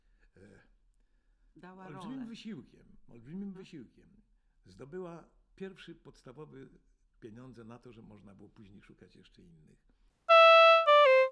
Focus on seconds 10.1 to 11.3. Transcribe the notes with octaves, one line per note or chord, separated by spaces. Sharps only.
E5
D5
C5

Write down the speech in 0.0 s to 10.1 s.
e, Dała olbrzymim rolę. wysiłkiem, olbrzymim mhm. wysiłkiem zdobyła pierwszy podstawowy pieniądze na to, że można było później szukać jeszcze innych.